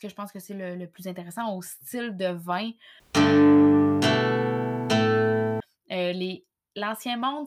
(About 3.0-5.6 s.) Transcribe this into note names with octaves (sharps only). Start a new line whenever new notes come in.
G2 D3 A3 D4
B2 A3 E4
A2 A3 E4